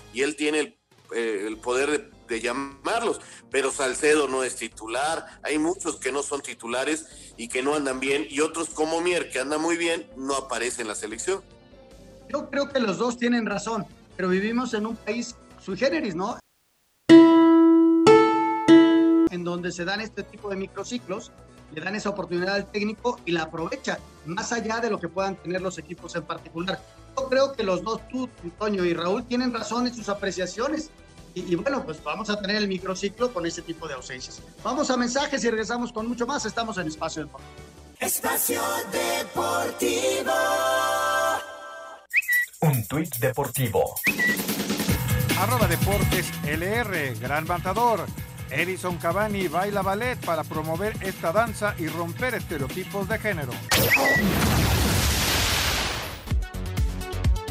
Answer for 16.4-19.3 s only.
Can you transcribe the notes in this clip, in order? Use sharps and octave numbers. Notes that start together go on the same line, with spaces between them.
E4
A4
E4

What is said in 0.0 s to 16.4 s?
y él tiene el, eh, el poder de de llamarlos, pero Salcedo no es titular, hay muchos que no son titulares y que no andan bien, y otros como Mier, que anda muy bien, no aparece en la selección. Yo creo que los dos tienen razón, pero vivimos en un país sui generis, ¿no?